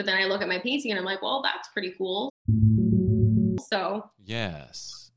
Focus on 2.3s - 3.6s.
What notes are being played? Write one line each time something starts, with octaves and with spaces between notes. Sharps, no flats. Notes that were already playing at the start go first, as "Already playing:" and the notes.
A2
A2
F#3
F#3
A2
A2
F#3